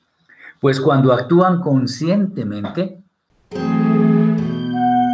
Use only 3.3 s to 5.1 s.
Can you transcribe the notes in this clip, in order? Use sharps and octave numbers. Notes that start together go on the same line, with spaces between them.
E3 F#3 A3 C4 G#4
B2 G6
F#5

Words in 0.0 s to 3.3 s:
Pues cuando actúan conscientemente,